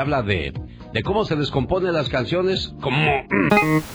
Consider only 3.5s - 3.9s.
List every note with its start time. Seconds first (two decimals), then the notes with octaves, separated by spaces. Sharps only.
3.51 G#3
3.57 G#4
3.62 D#3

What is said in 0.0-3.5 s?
habla de, de cómo se descomponen las canciones, como